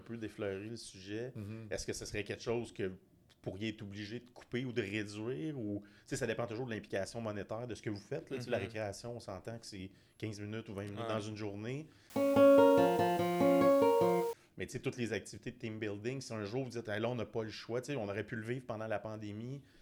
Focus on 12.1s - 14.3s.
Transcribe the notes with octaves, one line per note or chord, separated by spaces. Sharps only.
C#4
C#4
A#4
F3
F3
F3
C#4
C#5
A#4
F3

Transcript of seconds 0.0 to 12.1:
peu d'effleurer le sujet, mm-hmm. est-ce que ce serait quelque chose que pourriez être obligé de couper ou de réduire ou ça dépend toujours de l'implication monétaire de ce que vous faites. Là, La mm-hmm. récréation, on s'entend que c'est 15 minutes ou 20 minutes dans une journée.